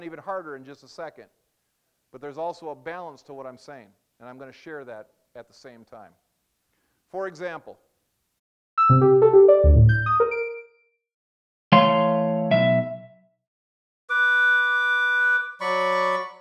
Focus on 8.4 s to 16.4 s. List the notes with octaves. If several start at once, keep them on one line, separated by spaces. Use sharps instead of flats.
E6
C3
G4
A4
G4
D5
D2
A2
G6
D#6
A#4
D7
E3 A3 C#5 F5 C6
B1 E5
B4 D6
F#3 D5 B5 C#6